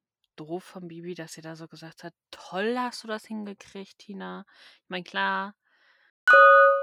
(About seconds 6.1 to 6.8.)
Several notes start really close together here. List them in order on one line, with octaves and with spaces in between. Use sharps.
F#6 D#6 C#5